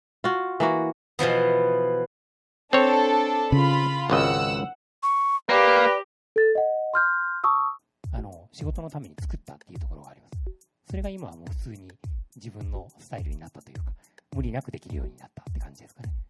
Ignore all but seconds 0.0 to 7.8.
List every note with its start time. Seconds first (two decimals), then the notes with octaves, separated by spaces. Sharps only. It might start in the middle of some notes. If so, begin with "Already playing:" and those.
0.24 F4 F#4
0.60 E3 A#3 F#4
1.19 B2 E3 F3 B3
2.73 C4 D4 A4 C#5
3.52 C#3 F4 B5
4.10 G#1 C#2 D#5 F#5 E6
5.03 C#6
5.49 A#3 G4 B4 D5
6.36 A4 A6
6.55 D#5 F#5
6.94 C6 F6 G6
7.44 A5 C#6 D#6 E6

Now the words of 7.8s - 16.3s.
あの、仕事のために作ったっていうところがあります。それが今はもう普通に自分のスタイルになったというか、無理なくできるようになったって感じですかね。